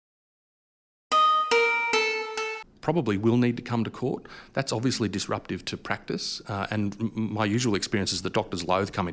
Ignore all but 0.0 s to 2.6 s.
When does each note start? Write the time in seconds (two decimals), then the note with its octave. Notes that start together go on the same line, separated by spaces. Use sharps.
1.12 D#5
1.51 A#4
1.93 A4
2.37 A4